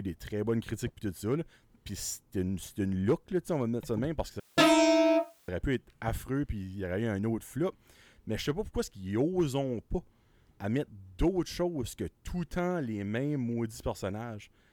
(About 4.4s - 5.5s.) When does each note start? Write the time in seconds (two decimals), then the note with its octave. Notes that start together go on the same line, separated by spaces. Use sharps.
4.58 D#4 E4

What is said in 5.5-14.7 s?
aurait pu être affreux puis il y aurait eu un autre flop. Mais je sais pas pourquoi est-ce qu'ils osent pas à mettre d'autres choses que tout le temps les mêmes maudits personnages.